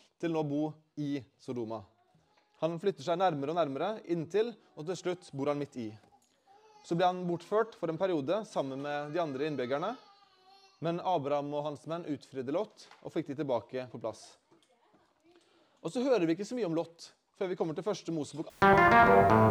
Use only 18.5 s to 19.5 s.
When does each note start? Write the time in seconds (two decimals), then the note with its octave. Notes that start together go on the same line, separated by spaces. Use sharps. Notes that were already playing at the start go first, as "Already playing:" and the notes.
18.62 G3
18.78 F4
18.92 A#3
19.07 G2
19.30 A2